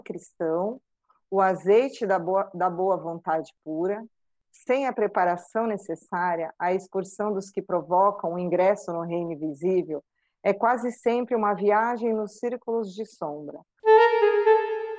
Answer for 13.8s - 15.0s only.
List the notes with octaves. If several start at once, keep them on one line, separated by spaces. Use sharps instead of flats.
A4
A#4
G#4
A4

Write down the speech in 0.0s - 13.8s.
cristão, o azeite da boa, da boa vontade pura, sem a preparação necessária, a excursão dos que provocam o ingresso no reino invisível é quase sempre uma viagem nos círculos de sombra.